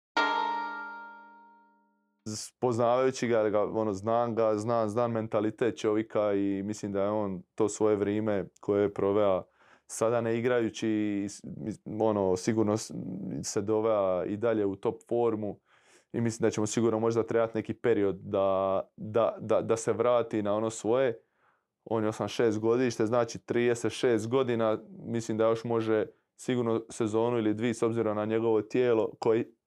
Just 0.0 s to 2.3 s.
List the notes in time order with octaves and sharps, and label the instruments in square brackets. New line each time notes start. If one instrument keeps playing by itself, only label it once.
[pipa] G#3 D4 A4 A#4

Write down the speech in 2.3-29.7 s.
poznavajući ga, ono, znam ga, znam, znam mentalitet čovjeka i mislim da je on to svoje vrijeme koje je proveo sada ne igrajući, ono, sigurno se dovea i dalje u top formu i mislim da ćemo sigurno možda trebati neki period da, da, da, da se vrati na ono svoje on je 86 godište, znači 36 godina, mislim da još može sigurno sezonu ili dvije s obzirom na njegovo tijelo koji